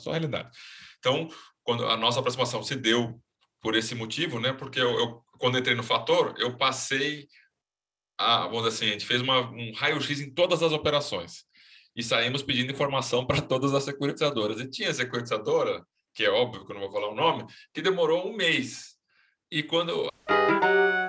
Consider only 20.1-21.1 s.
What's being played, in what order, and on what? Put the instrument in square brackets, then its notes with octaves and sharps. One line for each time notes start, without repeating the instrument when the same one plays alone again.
[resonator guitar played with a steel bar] G2 G#4 B4 [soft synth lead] G4 [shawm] D#5
[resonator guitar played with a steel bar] G3 G#3 E4
[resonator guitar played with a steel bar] F#3 D#5 A#5 [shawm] F#5